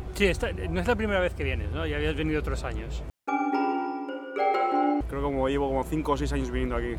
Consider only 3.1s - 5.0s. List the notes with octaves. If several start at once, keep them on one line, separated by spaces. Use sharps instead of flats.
C#4 D4 B4 G#5 D6
C#4 F4 G#4 B4 A#5 B5
C5
G#4 A#4 D5 F#5 G5
F4 A#4 C5 G5 C6 E6
D4 C6